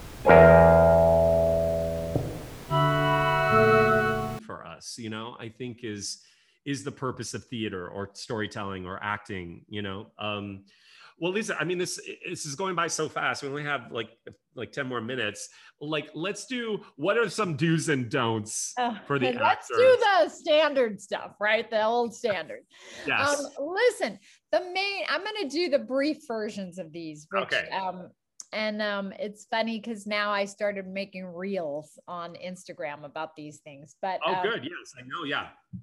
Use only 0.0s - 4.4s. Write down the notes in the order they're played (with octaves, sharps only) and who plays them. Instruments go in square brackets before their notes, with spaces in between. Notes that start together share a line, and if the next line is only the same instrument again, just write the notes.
[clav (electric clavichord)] E2 A#4 C5 G#5
[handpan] D3 [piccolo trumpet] F#4 [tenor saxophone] E5 [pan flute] B5
[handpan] A#2 A3 [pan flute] A4